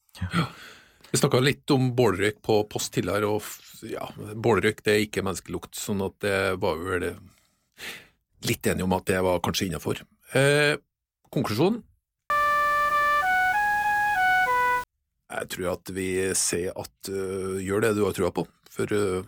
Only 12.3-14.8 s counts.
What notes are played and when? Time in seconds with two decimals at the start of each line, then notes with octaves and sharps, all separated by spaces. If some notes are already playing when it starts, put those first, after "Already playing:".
Already playing: D5
12.90 D5
13.22 F#5
13.53 G#5
13.84 G#5
14.15 F#5
14.47 B4